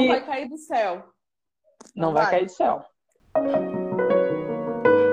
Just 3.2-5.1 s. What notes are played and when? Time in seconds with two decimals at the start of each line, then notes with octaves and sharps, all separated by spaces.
3.35 C#4 D#5
3.45 C#5
3.54 F#3 D#5
3.74 F#3
3.92 F#3
3.99 B4
4.10 F#3 C#5
4.30 D#3
4.48 A#3
4.66 A#3
4.85 G#2 B4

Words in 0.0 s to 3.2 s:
Não vai cair do céu. Não, não vai. vai cair do céu.